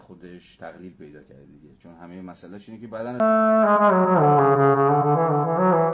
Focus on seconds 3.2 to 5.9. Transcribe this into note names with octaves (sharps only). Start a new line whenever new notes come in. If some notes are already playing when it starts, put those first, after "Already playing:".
Already playing: A3
G#3
G#3
F#3
F#3
D3
C#3
C#3
C#3
D3
D3
E3
D3
E3
F#3
E3